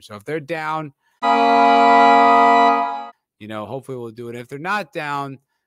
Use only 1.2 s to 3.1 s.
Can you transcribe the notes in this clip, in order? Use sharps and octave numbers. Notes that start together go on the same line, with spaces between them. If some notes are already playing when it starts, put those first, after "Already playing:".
A#3 C#4 B5 D#6